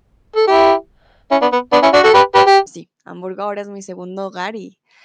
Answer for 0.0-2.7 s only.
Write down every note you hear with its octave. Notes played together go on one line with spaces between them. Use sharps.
A4
E4 G4
C#4 E4
B3 D4
B3
B3 D4
C#4 E4
D4 F#4
F#4 A4
G4 B4
G4 B4
G4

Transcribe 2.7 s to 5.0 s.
sí, Hamburgo ahora es mi segundo hogar y